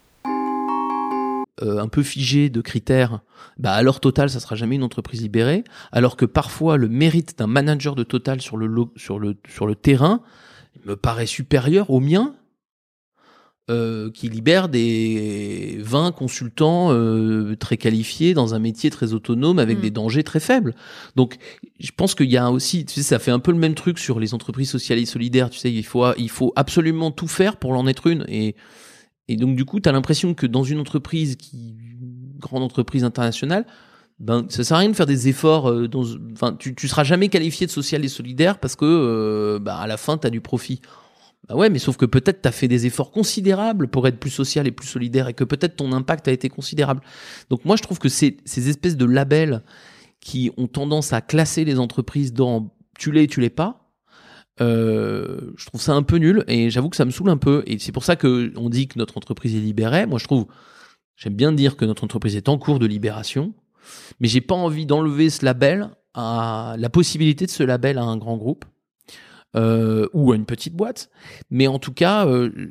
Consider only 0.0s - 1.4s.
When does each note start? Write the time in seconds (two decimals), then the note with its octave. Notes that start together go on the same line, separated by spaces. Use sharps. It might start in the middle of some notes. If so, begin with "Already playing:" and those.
0.25 C4 D#4 G4 G#5 C6
0.46 G#5 C6
0.68 A#5 C#6
0.90 G#5 C6
1.11 C4 G4 G#5 C6